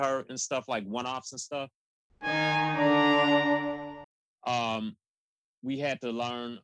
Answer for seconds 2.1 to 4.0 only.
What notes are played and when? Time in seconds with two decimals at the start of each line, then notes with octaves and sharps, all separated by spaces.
2.24 D#3 D#4 G#5
2.75 D3 D4 A#5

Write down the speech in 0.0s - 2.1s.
her and stuff, like one offs and stuff.